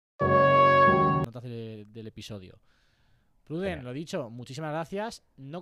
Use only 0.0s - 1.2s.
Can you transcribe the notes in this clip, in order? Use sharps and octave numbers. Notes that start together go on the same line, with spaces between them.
F#1 F#2 C#3 G#3 C#5
D#2 C#3 F#3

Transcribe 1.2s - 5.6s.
notas de- del episodio. Pruden, lo dicho, muchísimas gracias. No